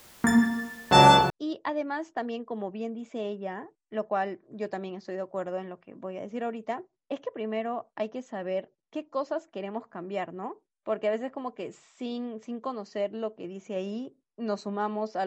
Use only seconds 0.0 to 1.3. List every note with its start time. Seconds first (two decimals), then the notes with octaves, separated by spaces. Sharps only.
0.24 A#3 A6
0.91 C#2 F#3 D4 A5